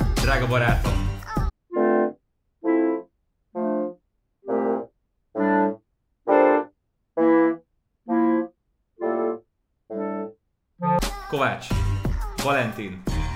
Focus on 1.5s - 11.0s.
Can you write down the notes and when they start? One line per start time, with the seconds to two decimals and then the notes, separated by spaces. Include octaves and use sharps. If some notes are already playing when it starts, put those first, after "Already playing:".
1.73 G2 D3 A3 C4 F4
2.64 F3 A3 C4 E4
3.55 F3 A3 D4
4.46 C2 A#2 A3 C4 G4
5.36 A2 G3 D4
6.26 A#2 G3 D4 A4 C5
7.17 E3 A#3 E4
8.08 F3 A#3 E4
8.99 A2 G3 A#3 F4 A4
9.90 A2 G3 D4 A4
10.81 D3 F3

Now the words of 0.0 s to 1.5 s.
drága barátom,